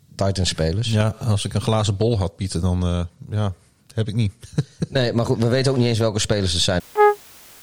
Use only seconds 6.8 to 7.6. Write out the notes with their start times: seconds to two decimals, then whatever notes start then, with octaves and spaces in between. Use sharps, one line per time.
6.98 G#4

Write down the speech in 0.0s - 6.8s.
Titans-spelers. Ja, als ik een glazen bol had, Pieter, dan eh, ja, heb ik niet. Nee, maar goed, we weten ook niet eens welke spelers het zijn.